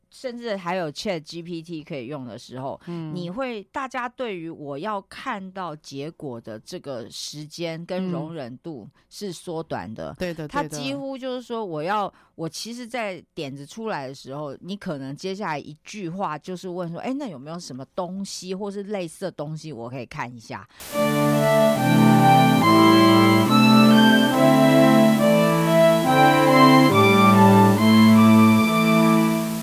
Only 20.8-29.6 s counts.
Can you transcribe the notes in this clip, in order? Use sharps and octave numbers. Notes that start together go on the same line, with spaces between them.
D3 A3 D4 D5
E5
C3 E3 A3 D4 G5
G5
A2 G3 E4 C6
C3 A3 D4 E6
G6
D3 A3 C4 E4 E5
E3 A3 E4 D5
E5
D3 C4 E4 G5
C6
A2 G3 D4 D6
A5
A2 A3 E4 C6
D6
E3 A3 E4